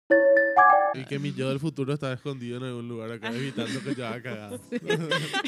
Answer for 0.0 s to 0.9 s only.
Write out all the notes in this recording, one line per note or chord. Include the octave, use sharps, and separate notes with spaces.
E4 C#5 A6
A6
F#5 G#5 D6 G#6
D5 G5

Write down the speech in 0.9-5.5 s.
que, y que mi yo del futuro está escondido en algún lugar acá, evitando que yo haga cagada.